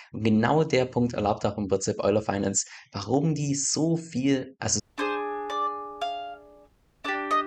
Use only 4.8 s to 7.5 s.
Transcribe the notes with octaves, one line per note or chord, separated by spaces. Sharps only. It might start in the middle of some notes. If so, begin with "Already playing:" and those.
D4 G#4 C5
D5
F5
D4 G4 D5
D#5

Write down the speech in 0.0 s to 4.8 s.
Und genau der Punkt erlaubt auch im Prinzip Euler Finance, warum die so viel, also